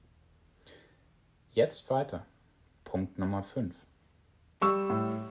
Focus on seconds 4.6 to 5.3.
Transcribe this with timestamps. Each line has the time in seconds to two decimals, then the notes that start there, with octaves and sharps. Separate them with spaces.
4.61 G3 C#6 E6
4.90 A2